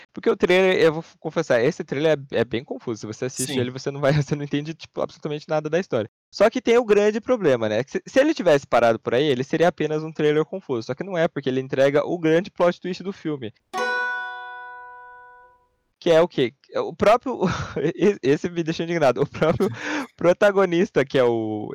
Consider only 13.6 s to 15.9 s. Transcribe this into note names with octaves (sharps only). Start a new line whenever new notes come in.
F#4 B4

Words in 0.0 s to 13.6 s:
Porque o trailer, eu vou confessar, esse trailer é, é bem confuso. Se você assiste Sim. ele, você não vai, você não entende tipo, absolutamente nada da história. Só que tem o grande problema, né? Se, se, ele tivesse parado por aí, ele seria apenas um trailer confuso. Só que não é, porque ele entrega o grande plot twist do filme.